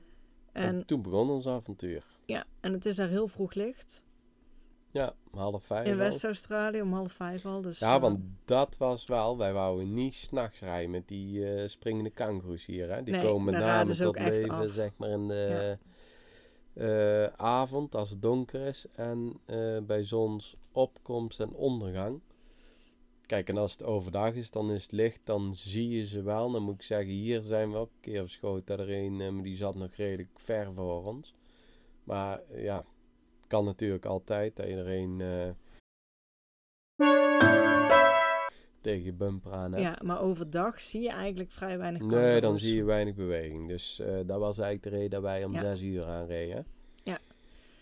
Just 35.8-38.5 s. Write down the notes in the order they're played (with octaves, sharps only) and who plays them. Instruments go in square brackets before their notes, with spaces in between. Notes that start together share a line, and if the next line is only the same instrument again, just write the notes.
[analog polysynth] D4 C#5
[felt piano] A2 E5 G6
[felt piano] C#5 B5 G6 [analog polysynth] E5